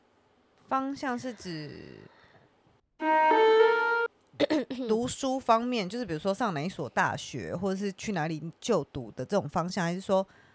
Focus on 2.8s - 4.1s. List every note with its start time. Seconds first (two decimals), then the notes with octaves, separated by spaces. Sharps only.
3.01 D#4
3.30 A4
3.59 A#4